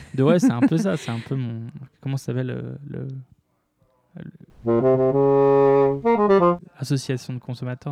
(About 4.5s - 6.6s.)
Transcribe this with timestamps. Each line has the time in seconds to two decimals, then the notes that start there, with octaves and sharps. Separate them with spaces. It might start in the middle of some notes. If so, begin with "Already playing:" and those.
4.66 A#2
4.81 C3
4.97 C3
5.13 C#3
6.05 A#3
6.17 G#3
6.28 G3
6.40 F3